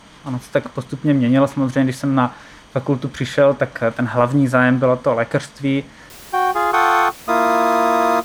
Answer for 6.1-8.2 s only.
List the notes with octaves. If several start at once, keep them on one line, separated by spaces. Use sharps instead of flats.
F#4 G5
F4 G#4
F4 A4 F#5 G5 C#6 D#6
A#3 E4 F4 D#6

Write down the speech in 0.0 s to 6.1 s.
Ono se tak postupně měnilo. Samozřejmě, když jsem na fakultu přišel, tak ten hlavní zájem bylo to lékařství